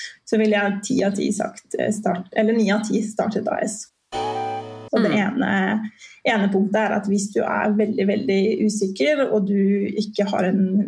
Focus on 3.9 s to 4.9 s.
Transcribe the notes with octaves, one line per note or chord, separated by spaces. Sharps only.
A2 F#3 B3 D#4 F#4 G5
G#5
G5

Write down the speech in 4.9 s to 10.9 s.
Og det Mm. ene, ene punktet er at hvis du er veldig veldig usikker, og du ikke har en